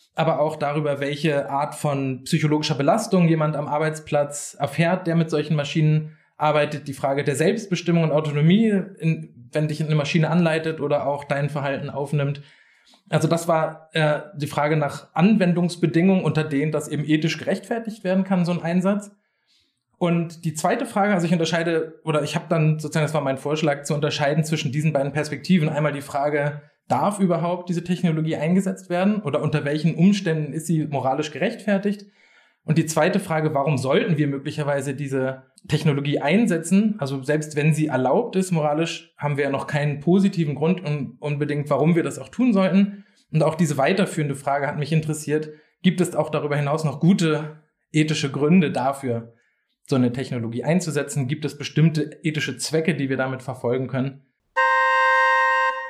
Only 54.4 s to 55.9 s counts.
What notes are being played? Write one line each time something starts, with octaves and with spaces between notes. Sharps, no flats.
C5 A#5